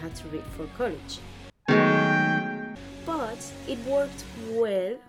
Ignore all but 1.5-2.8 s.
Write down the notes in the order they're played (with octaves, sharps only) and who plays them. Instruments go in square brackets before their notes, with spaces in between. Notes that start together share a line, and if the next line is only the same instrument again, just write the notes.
[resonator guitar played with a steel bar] D#3 F#3 G#3 [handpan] A3 B3 G#4 [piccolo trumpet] G5